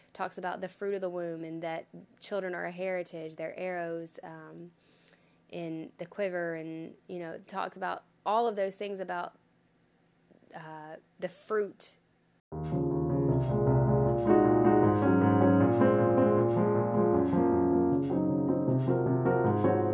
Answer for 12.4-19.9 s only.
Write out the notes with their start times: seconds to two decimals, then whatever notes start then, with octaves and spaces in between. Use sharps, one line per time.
12.52 D#2
12.72 C#3 F3
12.91 D#2
13.09 C#3 F3
13.29 C2
13.48 A#2 G#3
13.67 C2
13.87 A#2 G#3
14.06 A#2
14.25 G#3 D#4 F#4
14.44 A#2
14.64 G#3 D#4 F#4
14.83 G#2
15.02 F#3 C#4
15.21 G#2
15.41 F#3 C#4
15.60 A#2
15.79 G#3 C4
15.98 A#2
16.18 G#3 C4
16.37 A#2
16.56 F3 G#3
16.75 A#2
16.94 F3 G#3
17.13 F#2
17.33 F3 A#3
17.52 F#2
17.71 F3 A#3
17.91 C#3
18.10 F#3 C4 D#4
18.29 C#3
18.48 F#3 C4 D#4
18.67 C3
18.87 F3 C4 F#4 A#4
19.06 C3
19.25 F3 C4 F#4 A#4
19.44 G#2
19.64 F3 C4 F#4 C#5